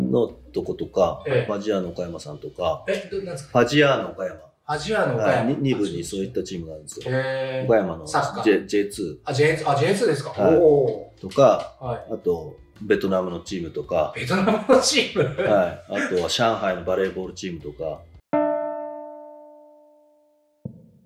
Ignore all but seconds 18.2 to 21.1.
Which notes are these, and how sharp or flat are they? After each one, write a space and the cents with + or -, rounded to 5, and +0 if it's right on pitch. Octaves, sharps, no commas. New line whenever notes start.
D4 +25 E5 +0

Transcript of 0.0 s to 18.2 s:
のとことか、ええファジアーノ岡山さんとか、え、どなんですか？ファジアーノ岡山。アジアの岡はい、山。に二部にそういったチームがあるんですよ。岡山のサッカー J J2 あ、J2、あ、J2 ですか、はいおとか、ーはい。あと、ベトナムのチームとか、ベトナムのチーム？はい、あとは上海のバレーボールチームとか、